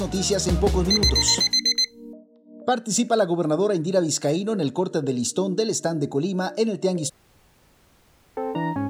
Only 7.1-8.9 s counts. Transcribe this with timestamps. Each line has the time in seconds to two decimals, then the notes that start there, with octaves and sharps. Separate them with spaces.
8.37 C4 A4
8.55 E3 D4 A#5
8.76 G#2 C#4 G#5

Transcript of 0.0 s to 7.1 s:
noticias en pocos minutos. Participa la gobernadora Indira Vizcaíno en el corte de listón del stand de Colima en el Tianguis